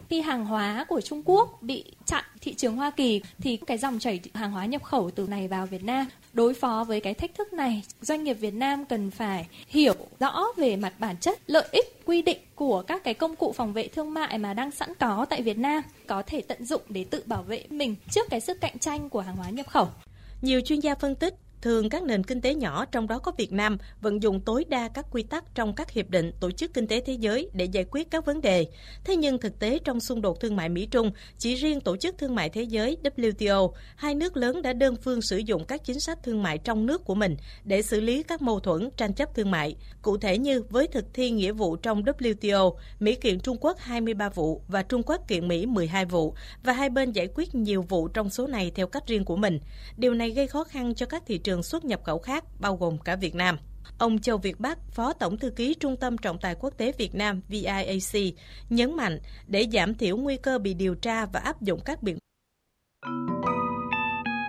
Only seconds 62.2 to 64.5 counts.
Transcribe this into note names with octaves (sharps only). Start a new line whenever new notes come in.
C#3 B3 E4
G2 F3 A#3 D5
D#1 G#1 F3 A#3 B4 B5 D#6
A5
A#3 G#5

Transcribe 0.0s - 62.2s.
Khi hàng hóa của Trung Quốc bị chặn thị trường Hoa Kỳ thì cái dòng chảy hàng hóa nhập khẩu từ này vào Việt Nam đối phó với cái thách thức này, doanh nghiệp Việt Nam cần phải hiểu rõ về mặt bản chất, lợi ích, quy định của các cái công cụ phòng vệ thương mại mà đang sẵn có tại Việt Nam, có thể tận dụng để tự bảo vệ mình trước cái sức cạnh tranh của hàng hóa nhập khẩu. Nhiều chuyên gia phân tích Thường các nền kinh tế nhỏ trong đó có Việt Nam vận dụng tối đa các quy tắc trong các hiệp định tổ chức kinh tế thế giới để giải quyết các vấn đề. Thế nhưng thực tế trong xung đột thương mại Mỹ Trung, chỉ riêng tổ chức thương mại thế giới WTO, hai nước lớn đã đơn phương sử dụng các chính sách thương mại trong nước của mình để xử lý các mâu thuẫn tranh chấp thương mại. Cụ thể như với thực thi nghĩa vụ trong WTO, Mỹ kiện Trung Quốc 23 vụ và Trung Quốc kiện Mỹ 12 vụ và hai bên giải quyết nhiều vụ trong số này theo cách riêng của mình. Điều này gây khó khăn cho các thị trường trường xuất nhập khẩu khác, bao gồm cả Việt Nam. Ông Châu Việt Bắc, Phó Tổng Thư ký Trung tâm Trọng tài Quốc tế Việt Nam VIAC, nhấn mạnh để giảm thiểu nguy cơ bị điều tra và áp dụng các biện